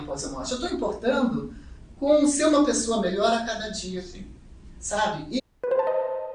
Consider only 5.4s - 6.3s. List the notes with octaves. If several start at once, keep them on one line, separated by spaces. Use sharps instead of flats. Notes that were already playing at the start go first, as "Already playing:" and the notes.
B4
C5
A5
D#5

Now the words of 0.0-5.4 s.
após a morte, eu estou importando com ser uma pessoa melhor a cada dia, Sim. sabe? E